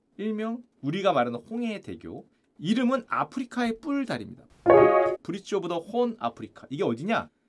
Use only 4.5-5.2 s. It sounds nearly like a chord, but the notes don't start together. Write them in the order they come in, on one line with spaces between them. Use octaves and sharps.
F4 C#5 G#4 D#5 F#4